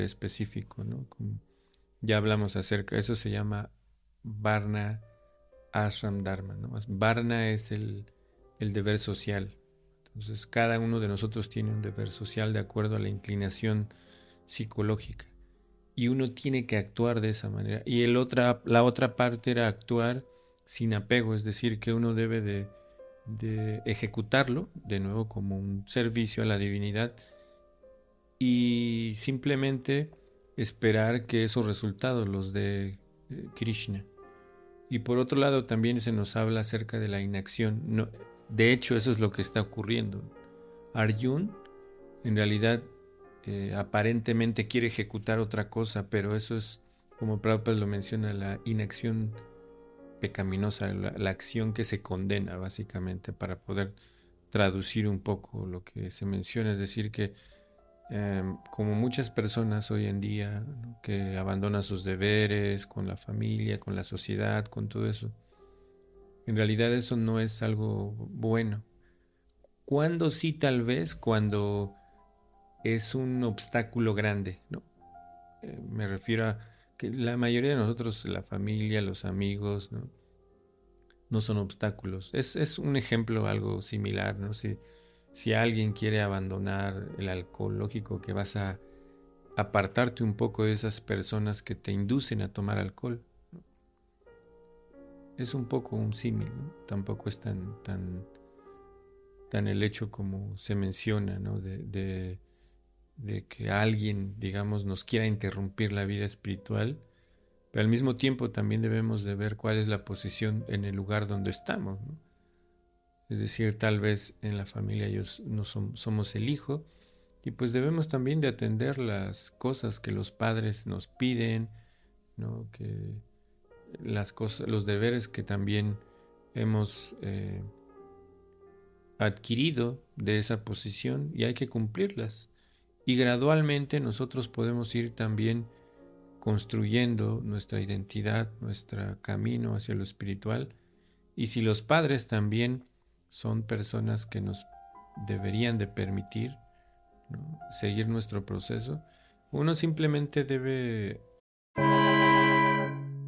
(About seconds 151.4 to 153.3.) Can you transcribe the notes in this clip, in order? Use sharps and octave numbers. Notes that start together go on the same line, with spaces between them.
C#3 G#3 C#4 E4 G5 B5 C6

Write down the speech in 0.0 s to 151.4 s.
específico, ¿no? ya hablamos acerca, eso se llama Varna Ashram Dharma, ¿no? Varna es el, el deber social. Entonces, cada uno de nosotros tiene un deber social de acuerdo a la inclinación psicológica y uno tiene que actuar de esa manera. Y el otra, la otra parte era actuar sin apego, es decir, que uno debe de, ejecutarlo, de nuevo como un servicio a la divinidad, y simplemente esperar que esos resultados los de eh, Krishna. Y por otro lado también se nos habla acerca de la inacción. No, de hecho, eso es lo que está ocurriendo. Arjun en realidad eh, aparentemente quiere ejecutar otra cosa, pero eso es, como Prabhupada lo menciona, la inacción pecaminosa, la, acción que se condena básicamente para poder traducir un poco lo que se menciona, es decir, que em, como muchas personas hoy en día que abandonan sus deberes con la familia, con la sociedad, con todo eso, en realidad eso no es algo bueno. Cuando sí, tal vez, cuando es un obstáculo grande, ¿no? Eh, me refiero a que la mayoría de nosotros, la familia, los amigos, ¿no? No son obstáculos. Es, un ejemplo algo similar, ¿no? Si, si alguien quiere abandonar el alcohol, lógico que vas a apartarte un poco de esas personas que te inducen a tomar alcohol. Es un poco un símil, ¿no? Tampoco es tan, tan, tan el hecho como se menciona, ¿no? de de que alguien, digamos, nos quiera interrumpir la vida espiritual, pero al mismo tiempo también debemos de ver cuál es la posición en el lugar donde estamos. Es decir, tal vez en la familia ellos no somos el hijo y pues debemos también de atender las cosas que los padres nos piden, ¿no? que las cosas, los deberes que también hemos eh, adquirido de esa posición y hay que cumplirlas. Y gradualmente nosotros podemos ir también construyendo nuestra identidad, nuestro camino hacia lo espiritual. Y si los padres también son personas que nos deberían de permitir seguir nuestro proceso, uno simplemente debe,